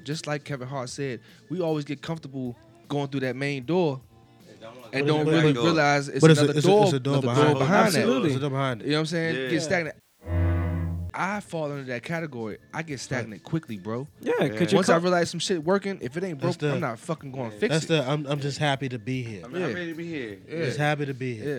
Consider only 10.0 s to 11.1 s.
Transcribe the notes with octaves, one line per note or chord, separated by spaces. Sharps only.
F2 E3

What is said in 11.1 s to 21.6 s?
I fall under that category. I get stagnant quickly, bro. Yeah. Yeah. Because you're Once I realize some shit working, if it ain't broke, the- I'm not fucking going to fix That's it. the. I'm, I'm just happy to be here. I mean, I'm Yeah. ready to be here. Yeah. Just happy to be here.